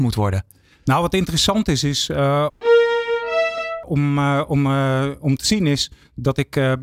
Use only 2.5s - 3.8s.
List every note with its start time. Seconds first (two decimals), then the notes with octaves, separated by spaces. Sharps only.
2.65 A#4
3.29 E5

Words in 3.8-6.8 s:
om, uh, om, uh, om te zien is dat ik